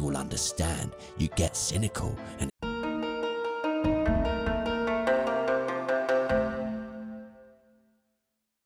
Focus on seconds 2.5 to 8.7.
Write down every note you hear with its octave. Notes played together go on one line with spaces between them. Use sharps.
A#3 A#4
D#4
A#4
A#4
A#4
D#4
C4 D#4
A3 A#3
C4
A#4
A3 A#3
A#4
A3
C3
A#3
C3
F3
C3
C3
C3 A3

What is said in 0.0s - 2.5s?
you'll understand. You get cynical, and